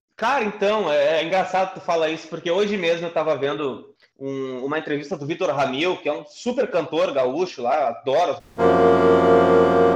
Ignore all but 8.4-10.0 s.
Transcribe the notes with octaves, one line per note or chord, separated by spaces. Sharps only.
F#2 C3 F3 A#3